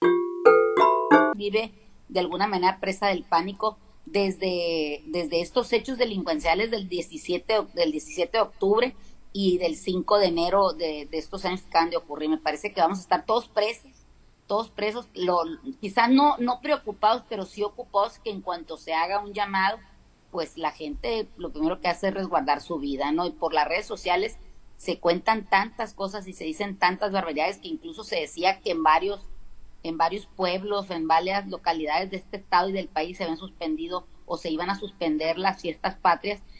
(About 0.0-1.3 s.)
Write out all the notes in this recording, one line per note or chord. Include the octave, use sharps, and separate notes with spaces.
F4 G4
A4 B4 G5
F#4 G4 E5 B5
D#4 G4 G#4 C5 E5